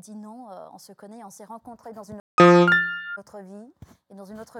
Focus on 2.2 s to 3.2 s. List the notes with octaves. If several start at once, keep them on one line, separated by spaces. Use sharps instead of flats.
F3 D#6
F6 A6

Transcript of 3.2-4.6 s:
autre vie. Et dans une autre